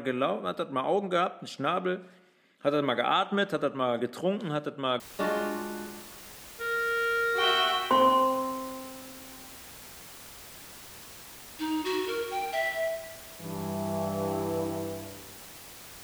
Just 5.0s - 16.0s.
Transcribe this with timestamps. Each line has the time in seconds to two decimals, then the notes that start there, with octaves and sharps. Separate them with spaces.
5.19 G#3 D4 F4 F#4
6.60 A#4
7.37 F#4 E5 G5
7.91 C4 C6
11.59 D#4
11.85 F#4
12.07 A#4
12.31 G5
12.52 E5
13.40 G2 E3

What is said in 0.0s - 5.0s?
gelaufen, hat das mal Augen gehabt, einen Schnabel, hat das mal geatmet, hat das mal getrunken, hat das mal